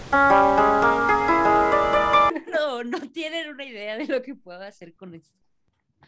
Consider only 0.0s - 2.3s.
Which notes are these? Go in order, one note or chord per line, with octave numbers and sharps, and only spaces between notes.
C#4
G3
G#3
A#3
G#4
E4
G#3
D5
D5
D6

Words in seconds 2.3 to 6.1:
No, no tienen una idea de lo que puedo hacer con esto.